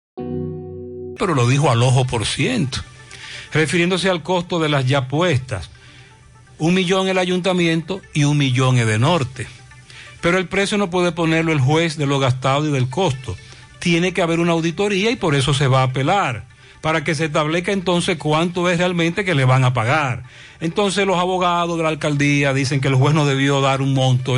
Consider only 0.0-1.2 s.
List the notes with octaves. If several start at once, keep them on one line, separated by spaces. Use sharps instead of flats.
F#2 D#3 B3 F#4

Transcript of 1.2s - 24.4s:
pero lo dijo al ojo por ciento, refiriéndose al costo de las ya puestas. Un millón el ayuntamiento y un millón de norte. Pero el precio no puede ponerlo el juez de lo gastado y del costo. Tiene que haber una auditoría y por eso se va a apelar. para que se establezca entonces cuánto es realmente que le van a pagar. Entonces los abogados de la alcaldía dicen que el juez no debió dar un monto,